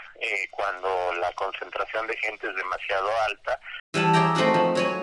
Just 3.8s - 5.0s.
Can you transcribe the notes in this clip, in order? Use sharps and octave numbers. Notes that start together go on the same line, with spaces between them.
E3 G3 F#5 A5
G#4 C#5 D5 E5 G5 A#5
A3 C4 D#4 F#4 A#4
F3
F#3 C#5 G#5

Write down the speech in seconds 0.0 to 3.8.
eh, cuando la concentración de gente es demasiado alta